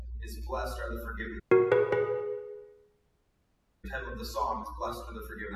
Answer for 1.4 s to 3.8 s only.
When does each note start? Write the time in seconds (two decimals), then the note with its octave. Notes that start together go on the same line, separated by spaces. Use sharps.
1.51 F#4 A#4
1.72 G#4 B4
1.92 G#4 B4